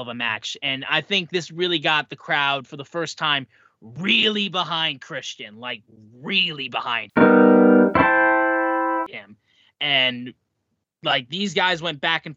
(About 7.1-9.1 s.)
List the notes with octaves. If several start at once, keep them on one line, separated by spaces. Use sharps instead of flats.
G3 B3 D#4 A#4
E4 C5 G5 A5